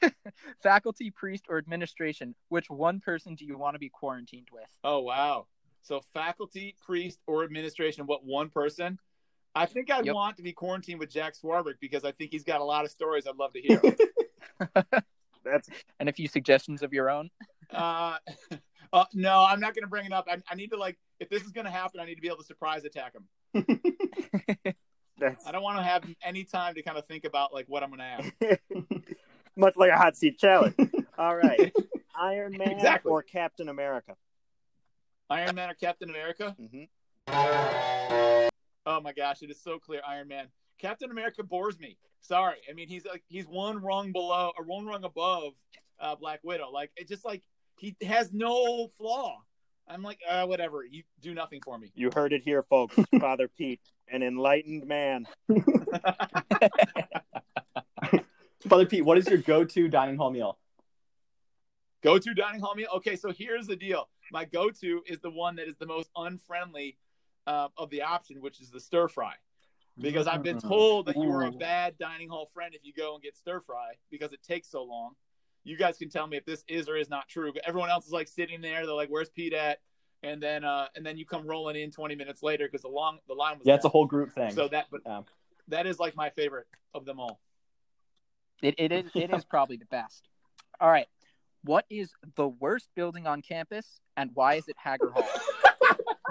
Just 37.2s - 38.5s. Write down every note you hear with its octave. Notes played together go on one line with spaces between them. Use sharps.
C3
C#3
D3
C#3
C3
B2
A#2